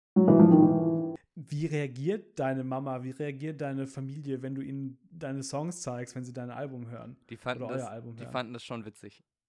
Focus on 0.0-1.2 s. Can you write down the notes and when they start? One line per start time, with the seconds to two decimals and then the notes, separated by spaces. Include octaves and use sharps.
0.16 F#3
0.28 E3
0.39 F3
0.51 D#3
0.62 E3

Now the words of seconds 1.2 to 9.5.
Wie reagiert deine Mama, wie reagiert deine Familie, wenn du ihnen deine Songs zeigst, wenn sie dein Album hören? Die fanden, das, die fanden das schon witzig.